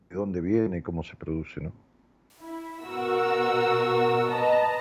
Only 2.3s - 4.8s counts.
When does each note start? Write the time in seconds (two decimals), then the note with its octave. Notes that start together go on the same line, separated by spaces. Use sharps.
2.41 E4
2.82 B2 F#4 A#4 E6
4.30 B4 D#5 A5 A#5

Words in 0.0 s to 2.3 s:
dónde viene y cómo se produce, ¿no?